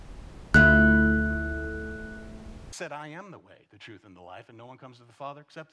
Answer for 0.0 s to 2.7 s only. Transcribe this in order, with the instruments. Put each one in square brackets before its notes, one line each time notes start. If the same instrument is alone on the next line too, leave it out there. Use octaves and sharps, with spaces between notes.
[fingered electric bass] D2 [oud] A3 E4 F4 [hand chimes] F#6